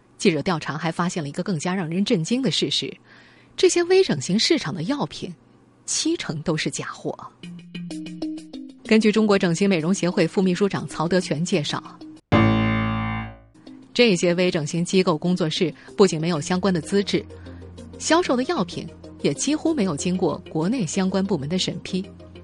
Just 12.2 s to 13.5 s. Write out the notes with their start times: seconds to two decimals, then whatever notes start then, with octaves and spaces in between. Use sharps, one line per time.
12.32 A1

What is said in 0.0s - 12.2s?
记者调查还发现了一个更加让人震惊的事实：这些微整形市场的药品，七成都是假货。根据中国整形美容协会副秘书长曹德全介绍，